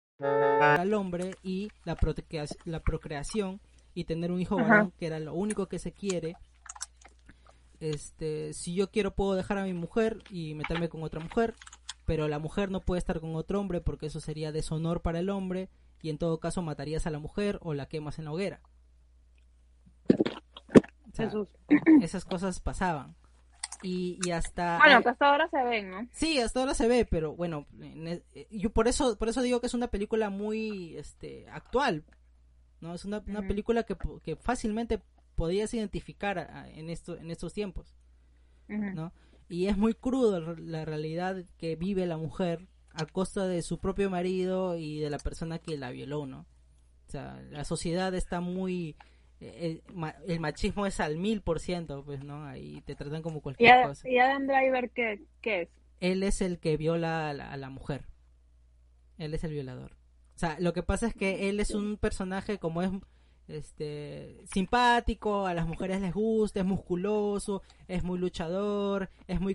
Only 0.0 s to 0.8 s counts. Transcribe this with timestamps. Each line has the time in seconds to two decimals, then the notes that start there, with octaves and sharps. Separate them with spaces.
0.22 C#3 A4
0.41 C#3
0.61 D3